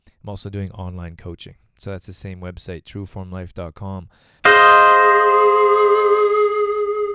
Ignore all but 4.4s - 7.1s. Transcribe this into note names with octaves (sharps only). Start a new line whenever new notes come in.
G#4 C5 D#5 F5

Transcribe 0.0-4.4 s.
I'm also doing online coaching. So that's the same website, trueformlife.com.